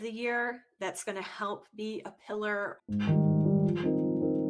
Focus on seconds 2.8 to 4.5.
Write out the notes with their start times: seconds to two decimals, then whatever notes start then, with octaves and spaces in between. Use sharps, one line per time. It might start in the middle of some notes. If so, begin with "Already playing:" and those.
2.89 G#2
3.07 D#3 G3
3.26 G#2
3.45 D#3 G3
3.64 F3
3.83 C4 D#4 A#4
4.03 F3
4.21 C4 D#4 A#4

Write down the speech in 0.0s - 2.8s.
the year that's going to help be a pillar